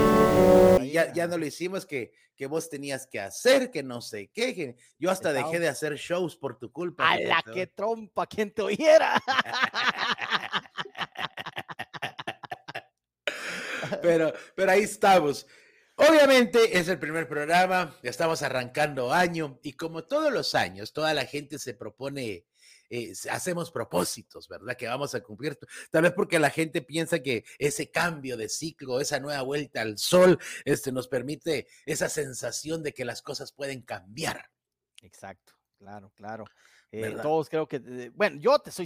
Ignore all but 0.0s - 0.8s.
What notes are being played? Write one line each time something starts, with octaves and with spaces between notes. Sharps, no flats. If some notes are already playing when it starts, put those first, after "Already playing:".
Already playing: G2 D3 F#3 A3
G2 F#3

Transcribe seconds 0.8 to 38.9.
ahí ya, era. ya no lo hicimos, que, que vos tenías que hacer, que no sé qué, que yo hasta Estaba... dejé de hacer shows por tu culpa. A la que trompa, quien te oyera. pero, pero ahí estamos. Obviamente es el primer programa, ya estamos arrancando año y como todos los años, toda la gente se propone, eh, hacemos propósitos, ¿verdad? Que vamos a cumplir, tal vez porque la gente piensa que ese cambio de ciclo, esa nueva vuelta al sol, este, nos permite esa sensación de que las cosas pueden cambiar. Exacto, claro, claro. Eh, todos creo que, eh, bueno, yo te soy